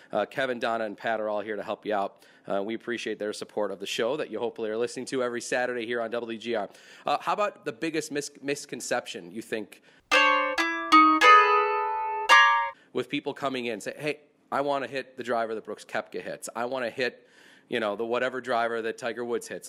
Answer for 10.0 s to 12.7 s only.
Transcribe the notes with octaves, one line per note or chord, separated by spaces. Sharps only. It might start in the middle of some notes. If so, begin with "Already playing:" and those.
D4 C5 C#5
E4 D6
D#4 C#6
G#4 A4 B4 D5
C#5 A#5 C6 D6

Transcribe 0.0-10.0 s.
Uh, Kevin, Donna, and Pat are all here to help you out. Uh, we appreciate their support of the show that you hopefully are listening to every Saturday here on WGR. Uh, how about the biggest mis- misconception you think